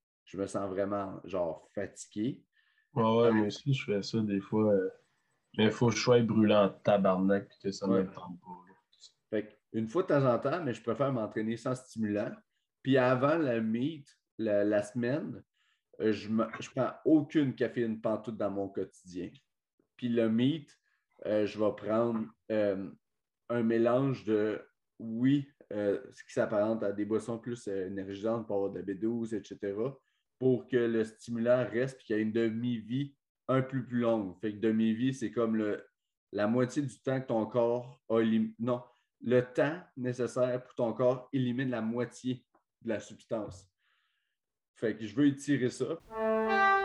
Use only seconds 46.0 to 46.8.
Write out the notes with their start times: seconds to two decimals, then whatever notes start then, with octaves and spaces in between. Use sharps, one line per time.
46.11 A3
46.47 G4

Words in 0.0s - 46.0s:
je me sens vraiment genre fatigué. Ouais, ouais, moi aussi, je fais ça des fois. Euh, mais il faut que je sois brûlant en tabarnak et que ça ne me tente pas. Fait une fois de temps en temps, mais je préfère m'entraîner sans stimulant. Puis avant la meet, la semaine, euh, je ne prends aucune caféine pantoute dans mon quotidien. Puis le euh, je vais prendre euh, un mélange de, oui, ce qui s'apparente à des boissons plus énergisantes pour avoir de la B12, etc., pour que le stimulant reste et qu'il y ait une demi-vie un peu plus longue. Fait que demi-vie, c'est comme le, la moitié du temps que ton corps a. Non, le temps nécessaire pour ton corps élimine la moitié de la substance. Fait que je veux étirer ça.